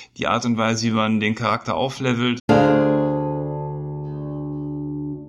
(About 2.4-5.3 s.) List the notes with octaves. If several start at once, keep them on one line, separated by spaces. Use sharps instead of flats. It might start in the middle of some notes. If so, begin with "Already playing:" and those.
D2 D4 G#4 A4 C5 F5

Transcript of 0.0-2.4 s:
die Art und Weise, wie man den Charakter auflevelt.